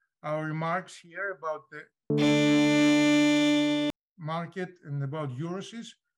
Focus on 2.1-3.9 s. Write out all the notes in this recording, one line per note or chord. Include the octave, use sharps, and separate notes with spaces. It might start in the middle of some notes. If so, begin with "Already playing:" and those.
Already playing: D3 A3
D4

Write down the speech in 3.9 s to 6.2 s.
market and about Euroseas